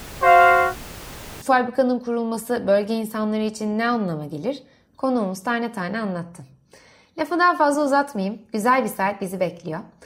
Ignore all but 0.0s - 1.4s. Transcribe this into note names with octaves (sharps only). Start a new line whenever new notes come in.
F#4 C5 F5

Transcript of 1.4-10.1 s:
fabrikanın kurulması bölge insanları için ne anlama gelir? Konuğumuz tane tane anlattı. Lafı daha fazla uzatmayayım. Güzel bir saat bizi bekliyor.